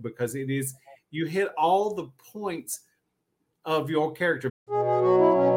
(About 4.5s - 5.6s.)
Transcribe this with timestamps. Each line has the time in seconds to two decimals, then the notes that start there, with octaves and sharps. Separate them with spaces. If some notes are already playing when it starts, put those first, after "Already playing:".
4.69 B2 G#4
4.85 G#4
5.01 F#3 F#4
5.18 E4
5.33 B2 C#4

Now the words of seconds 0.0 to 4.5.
because it is, you hit all the points of your character.